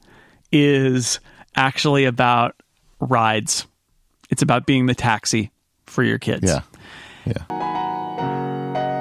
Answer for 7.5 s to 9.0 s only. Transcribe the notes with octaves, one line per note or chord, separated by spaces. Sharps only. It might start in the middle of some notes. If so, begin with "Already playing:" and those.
Already playing: D#3 F#3 A#3 F#5 G#5 A#5
G#5 B5
F#5 A#5
C#3 F#3 A#3 F#5 A#5
D#5 F#5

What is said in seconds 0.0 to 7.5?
is actually about rides. It's about being the taxi for your kids. Yeah. Yeah.